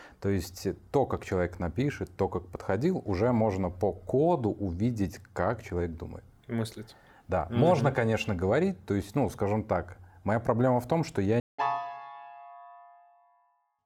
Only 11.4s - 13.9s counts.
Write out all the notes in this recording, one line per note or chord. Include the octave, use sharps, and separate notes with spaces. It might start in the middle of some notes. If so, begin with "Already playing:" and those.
F5 G#5 A5 B5 C#6 D#6